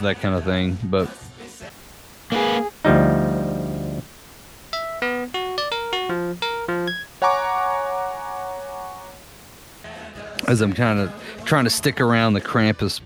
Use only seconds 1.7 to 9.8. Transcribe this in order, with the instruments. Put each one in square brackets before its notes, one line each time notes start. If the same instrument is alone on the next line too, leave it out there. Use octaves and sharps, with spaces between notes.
[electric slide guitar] A#3 B4 [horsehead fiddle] G#4
[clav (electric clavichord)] D2 F3 G3 D#4
[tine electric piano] E5
B3
F#4
D5
A#4
F#4
F3
A#4
F3
G#6
[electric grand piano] C#5 F#5 G#5 A#5 C#6 D6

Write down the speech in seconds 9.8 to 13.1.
as I'm kind of trying to stick around the Krampus